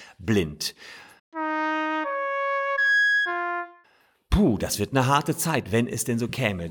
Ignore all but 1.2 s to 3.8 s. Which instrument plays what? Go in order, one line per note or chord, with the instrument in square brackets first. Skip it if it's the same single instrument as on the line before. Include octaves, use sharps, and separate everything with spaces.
[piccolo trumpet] D#4
C#5
G#6
F4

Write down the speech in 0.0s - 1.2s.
blind.